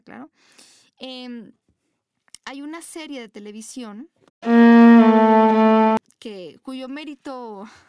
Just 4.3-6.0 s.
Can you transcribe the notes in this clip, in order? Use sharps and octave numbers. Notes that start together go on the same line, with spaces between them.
A#3
A3
A3